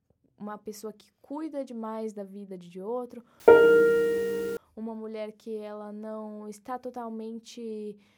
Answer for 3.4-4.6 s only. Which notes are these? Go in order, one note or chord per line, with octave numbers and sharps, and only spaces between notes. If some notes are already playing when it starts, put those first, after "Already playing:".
A#4